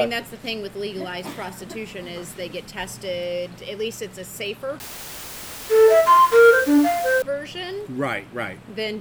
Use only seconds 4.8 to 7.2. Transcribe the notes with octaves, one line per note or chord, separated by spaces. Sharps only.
A4
E5
C6
A#4
C5
D4
F5
C5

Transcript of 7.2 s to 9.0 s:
version right, right. than